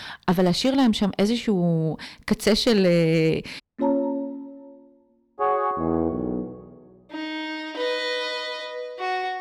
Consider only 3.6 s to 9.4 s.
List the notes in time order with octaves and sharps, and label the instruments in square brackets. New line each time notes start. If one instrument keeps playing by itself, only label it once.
[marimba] A#3 C#4 F4 C#5 A5 A#5
[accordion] F#4 G#4 C#5
[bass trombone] E2 [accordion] D#3
[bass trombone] B1
[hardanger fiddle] D#4
B4 D#5
F#4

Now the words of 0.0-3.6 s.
אבל להשאיר להם שם איזשהו קצה של, אה,